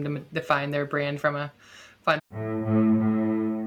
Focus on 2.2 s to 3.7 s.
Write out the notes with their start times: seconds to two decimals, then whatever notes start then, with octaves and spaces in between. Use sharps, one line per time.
2.32 A2
2.64 A2
2.96 A2